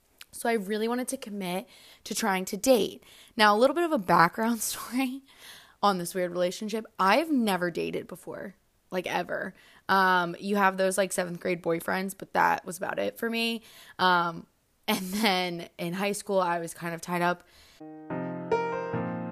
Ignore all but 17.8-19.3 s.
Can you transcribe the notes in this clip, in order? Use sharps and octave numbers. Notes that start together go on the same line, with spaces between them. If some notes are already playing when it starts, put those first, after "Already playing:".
Already playing: D#3 D#4
C3 F3 D#4
A#4
C5
A#2 F3 C4 D#4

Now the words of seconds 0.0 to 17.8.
So I really wanted to commit to trying to date. Now, a little bit of a background story on this weird relationship. I've never dated before, like ever. Um, you have those like seventh grade boyfriends, but that was about it for me. Um, and then in high school, I was kind of tied up